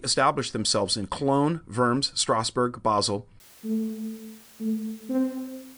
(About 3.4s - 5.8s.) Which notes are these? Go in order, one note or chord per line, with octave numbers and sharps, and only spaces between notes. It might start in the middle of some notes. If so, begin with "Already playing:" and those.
A3
A3
C4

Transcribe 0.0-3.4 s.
established themselves in Cologne, Worms, Strasbourg, Basel,